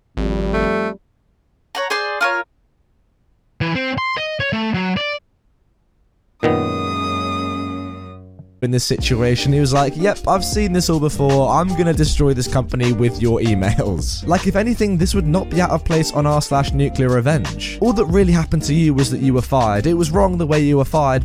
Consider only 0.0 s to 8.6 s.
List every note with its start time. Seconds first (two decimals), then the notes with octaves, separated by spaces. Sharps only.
0.17 G#1 F2 G3
0.53 A3
1.75 C#5 F#5 A#5
1.90 G#4 C5 D5 C6
2.21 F4 A#4 C#5
3.61 E3
3.75 C4
3.98 C6
4.17 D#5
4.40 C#5
4.53 A3
4.74 F#3
4.97 D5
6.43 F#2 A#2 D#3 G#3 A#3 B3 C#4 D#6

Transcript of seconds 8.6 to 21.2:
in this situation. He was like, yep, I've seen this all before. I'm going to destroy this company with your emails. Like, if anything, this would not be out of place on r slash nuclear revenge. All that really happened to you was that you were fired. It was wrong the way you were fired,